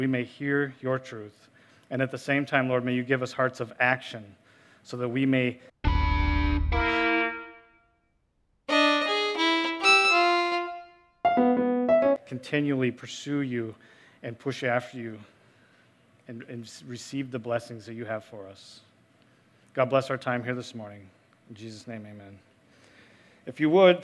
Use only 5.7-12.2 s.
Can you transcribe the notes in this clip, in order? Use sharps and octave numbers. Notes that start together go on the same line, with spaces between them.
D1 G1 D4 B5
A#3 E4
D4 D#5
G#4
E4
G4 E6
F4
F5
B3
B3
E5
C#4